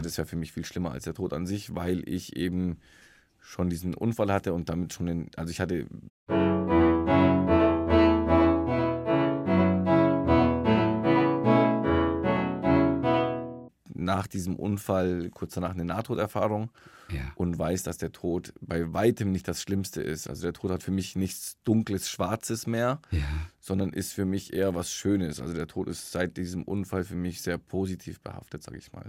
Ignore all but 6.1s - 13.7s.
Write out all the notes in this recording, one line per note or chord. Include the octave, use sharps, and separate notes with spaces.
F#2 C#3 E3 A3
E2 E3 B3
F#2 C#3 F#3 C#4 E4
E2 E3 A3
E2 E3 A3 E4
E2 E3 C#4 E4
B2 B3 E4
C#3 E3 A3
F#2 F#3 B3 E4
C#3 E3 C#4 E4
E2 B2 B3 E4
A2 F#3 A3 E4
C#3 E3 B3
B2 A3 C#4 E4
E2 C#3 E3
B2 F#3 A3 C#4
E2 C#3 F#3 C#4 E4
B2 B3 E4